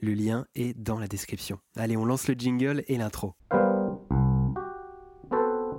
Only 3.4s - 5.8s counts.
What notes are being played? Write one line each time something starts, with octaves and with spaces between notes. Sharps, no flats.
G3 A#3 B3 B4 C5 F5
C2
F#4 G4
B3 C4 F#4 A4 B4 C5